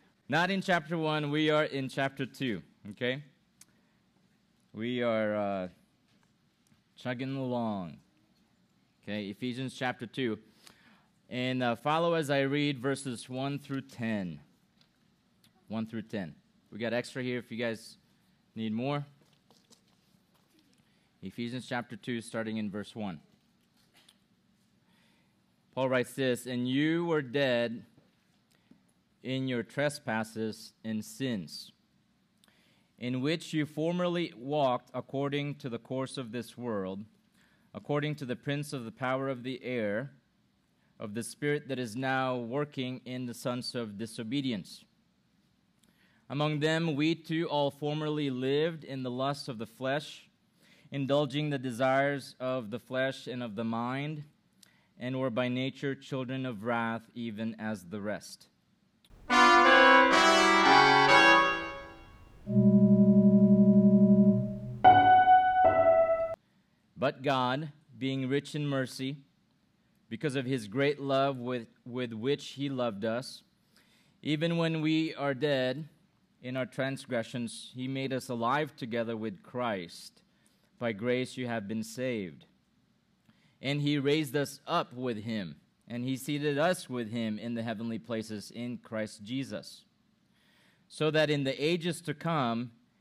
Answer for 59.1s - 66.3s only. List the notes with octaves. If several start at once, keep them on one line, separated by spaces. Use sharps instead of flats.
B3 D4 F4
C4 E4 B4 C#5
F#3 G3 E4
C#3 C#4 F#4 G5 A5 B5
E3 G3 G#4 C#5
B2 G3 G#3
F#5
E5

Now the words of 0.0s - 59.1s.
not in chapter one. We are in chapter two, okay? We are uh, chugging along. Okay, Ephesians chapter 2. And uh, follow as I read verses 1 through 10. 1 through 10. We got extra here if you guys need more. Ephesians chapter 2, starting in verse 1. Paul writes this And you were dead in your trespasses and sins, in which you formerly walked according to the course of this world, according to the prince of the power of the air, of the spirit that is now working in the sons of disobedience. Among them, we too all formerly lived in the lusts of the flesh indulging the desires of the flesh and of the mind, and were by nature children of wrath, even as the rest.